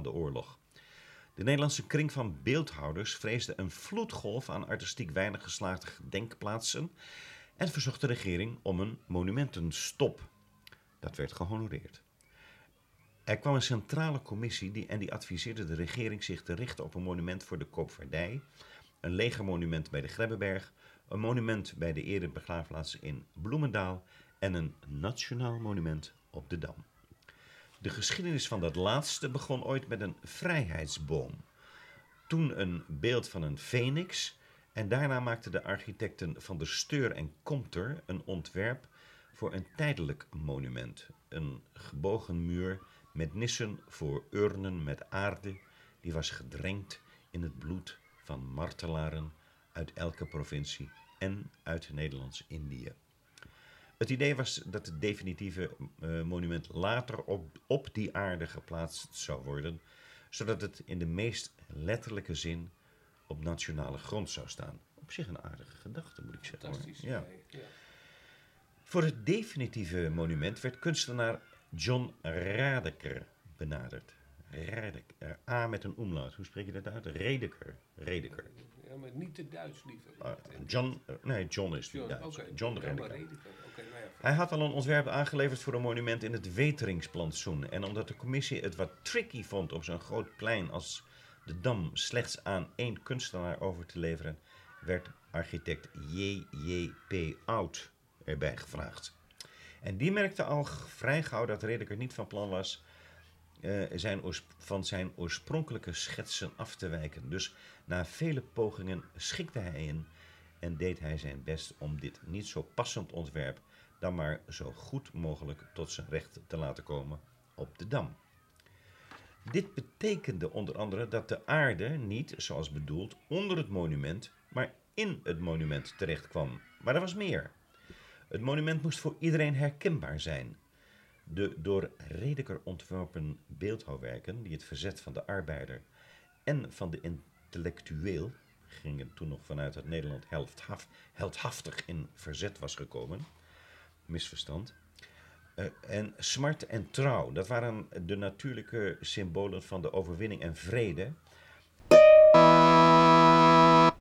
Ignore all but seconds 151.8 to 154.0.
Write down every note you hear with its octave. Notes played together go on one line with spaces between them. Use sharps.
D5 D#5
E3 B3